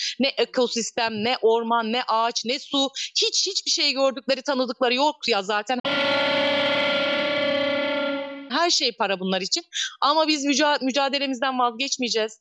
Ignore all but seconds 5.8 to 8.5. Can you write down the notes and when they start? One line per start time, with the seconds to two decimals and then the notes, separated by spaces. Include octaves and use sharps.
5.85 C#4 D4